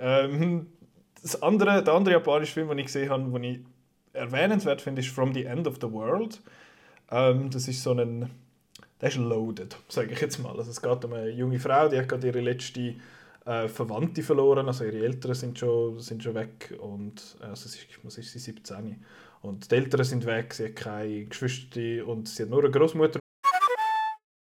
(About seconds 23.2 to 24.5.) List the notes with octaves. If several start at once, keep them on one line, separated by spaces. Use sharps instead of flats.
C#6
F#5
D6
B4
A5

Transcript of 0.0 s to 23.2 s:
ein. Ähm, das andere, der andere japanische Film, den ich gesehen habe, den ich erwähnenswert finde, ist From the End of the World. Ähm, das ist so ein, der ist loaded, sage ich jetzt mal. Also es geht um eine junge Frau, die hat gerade ihre letzte äh, Verwandte verloren, also ihre Eltern sind schon, sind schon weg und äh, also sie, ist- was ist sie, 17. Und die Eltern sind weg, sie hat keine Geschwister und sie hat nur eine Großmutter